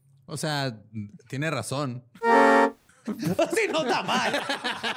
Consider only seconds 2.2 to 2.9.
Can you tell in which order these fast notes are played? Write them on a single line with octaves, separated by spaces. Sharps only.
A#4 A#3 G4 A4 C#4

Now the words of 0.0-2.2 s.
O sea, tiene razón.